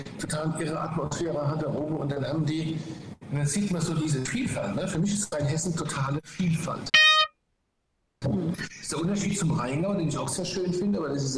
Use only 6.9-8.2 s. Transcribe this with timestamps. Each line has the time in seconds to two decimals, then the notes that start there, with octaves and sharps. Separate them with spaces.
6.95 D#5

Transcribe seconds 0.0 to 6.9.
total irre Atmosphäre hat da oben. Und dann haben die Und dann sieht man so diese Vielfalt. Ne? Für mich ist Rheinhessen totale Vielfalt.